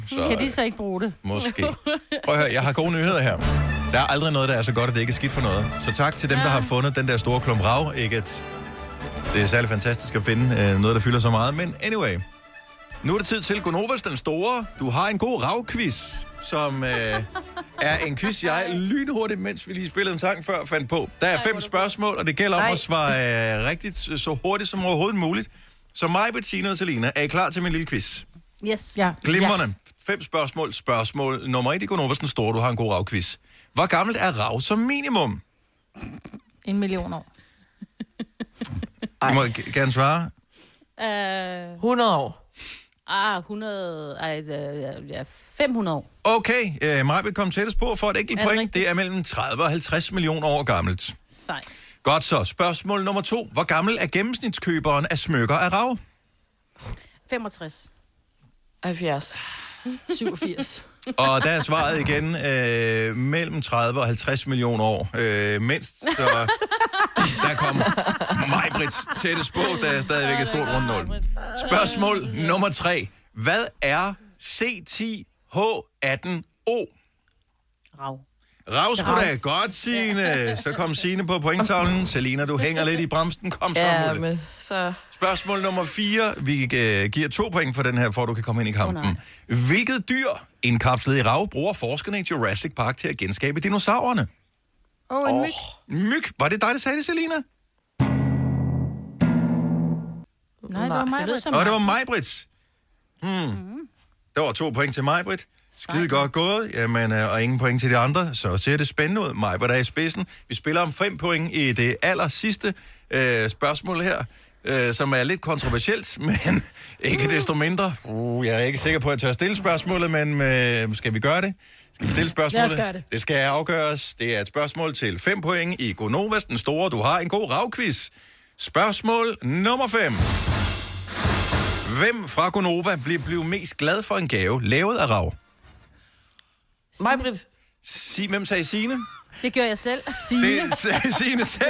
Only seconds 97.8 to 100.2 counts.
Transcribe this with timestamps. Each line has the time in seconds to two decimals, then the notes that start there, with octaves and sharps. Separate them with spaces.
98.00 E2 C3 G#3 C#4
99.21 A#1 E3 A#3 B3